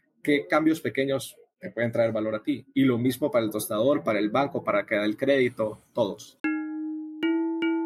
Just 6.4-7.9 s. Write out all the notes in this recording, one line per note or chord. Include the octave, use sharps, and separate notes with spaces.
D#4
E4
E4